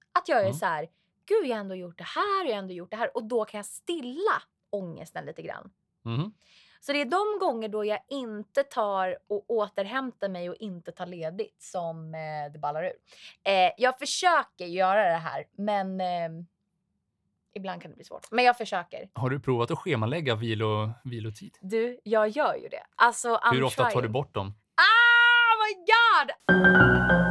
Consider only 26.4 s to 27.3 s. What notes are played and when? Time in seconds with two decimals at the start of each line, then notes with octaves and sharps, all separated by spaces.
26.49 F#3 G6
26.64 G6
26.75 F#6
26.80 B1 F6
26.95 F#6
27.09 F3 G6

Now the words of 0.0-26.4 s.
Att jag är Mm. så här, gud jag har ändå gjort det här och jag har ändå gjort det här och då kan jag stilla ångesten lite grann. Mhm. Så det är de gånger då jag inte tar och återhämtar mig och inte tar ledigt som eh, det ballar ur. Eh, jag försöker göra det här, men eh, ibland kan det bli svårt. Men jag försöker. Har du provat att schemalägga vilo, vilotid? Du, jag gör ju det. Alltså, I'm Hur ofta tar du trying. bort dem? Ah, my god!